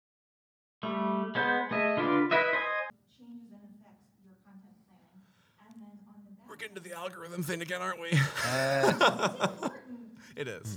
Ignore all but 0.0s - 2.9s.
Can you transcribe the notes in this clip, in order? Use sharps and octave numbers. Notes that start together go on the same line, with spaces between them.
G3 A3
G#3 B3 C5 G6
A3 G#4 D#5 E5
D3 F4 B4 D5
E4 B4 D#5 E5
C5 D#5 G#5 D#6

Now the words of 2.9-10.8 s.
changes and affects your content planning? And then on the back. we're getting to the algorithm thing again, aren't we? It's it is.